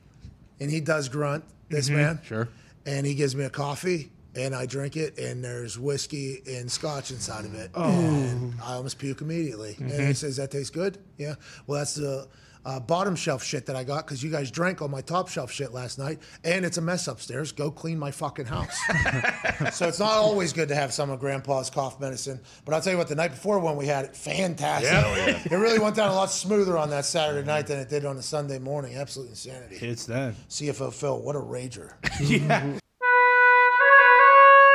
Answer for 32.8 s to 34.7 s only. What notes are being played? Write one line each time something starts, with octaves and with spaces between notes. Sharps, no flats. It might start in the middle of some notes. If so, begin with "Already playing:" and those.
B4
B4
C#5
C#5
B4
C#5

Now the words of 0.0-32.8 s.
And he does grunt, this mm-hmm. man. Sure. And he gives me a coffee and I drink it and there's whiskey and scotch inside of it. Oh. And I almost puke immediately. And Mm-hmm. he says, That tastes good? Yeah. Well, that's the uh, bottom shelf shit that I got because you guys drank all my top shelf shit last night and it's a mess upstairs. Go clean my fucking house. so it's not always good to have some of grandpa's cough medicine. But I'll tell you what, the night before when we had it, fantastic. It really went down a lot smoother on that Saturday night than it did on a Sunday morning. Absolute insanity. It's that. CFO Phil, what a rager.